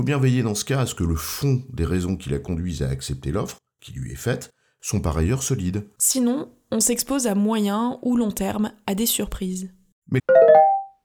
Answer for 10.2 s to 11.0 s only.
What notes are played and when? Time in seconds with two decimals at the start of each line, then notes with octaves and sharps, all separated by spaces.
10.29 C5
10.35 E5
10.42 A#4
10.48 D#5
10.55 G5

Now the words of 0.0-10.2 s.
bien veiller dans ce cas à ce que le fond des raisons qui la conduisent à accepter l'offre, qui lui est faite, sont par ailleurs solides. Sinon, on s'expose à moyen ou long terme à des surprises. Mais